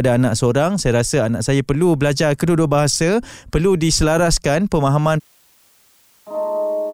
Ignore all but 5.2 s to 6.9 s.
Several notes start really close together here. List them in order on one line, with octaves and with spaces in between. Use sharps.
G#3 D#4 A3